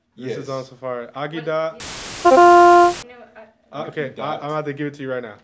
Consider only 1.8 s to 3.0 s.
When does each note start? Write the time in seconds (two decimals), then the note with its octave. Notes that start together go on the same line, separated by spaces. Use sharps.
2.25 F4
2.31 C4
2.37 F4